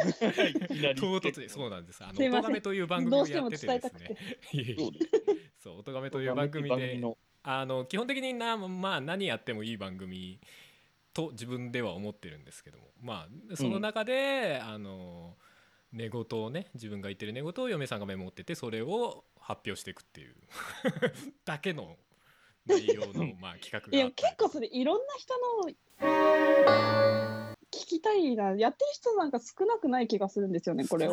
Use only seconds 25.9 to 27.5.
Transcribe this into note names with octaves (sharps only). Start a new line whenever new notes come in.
D#4 G4 C#5 D#5
A2 D4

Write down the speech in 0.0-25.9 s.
唐突に。そうなんです。あの「すいません。音亀」という番組をやっててですどうしても伝ね。そう「音亀」という番組での。あの基本的にな、まあ、何やってもいい番組と自分では思ってるんですけども。まあその中で、あの寝言をね自分が言ってる寝言を嫁さんがメモっててそれを発表していくっていう。だけの内容の、まあ、企画いや、があったり結構それいろんな人の